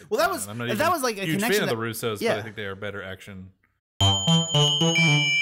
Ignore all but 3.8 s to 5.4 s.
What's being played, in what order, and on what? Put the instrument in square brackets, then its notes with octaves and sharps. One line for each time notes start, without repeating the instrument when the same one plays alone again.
[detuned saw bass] G2 [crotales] G7
[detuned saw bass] E3 [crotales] G7
[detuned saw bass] D3 [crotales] F#7
[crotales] G7
[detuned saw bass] E3 [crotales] F#7
[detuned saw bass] E3 [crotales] D7
[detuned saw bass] D3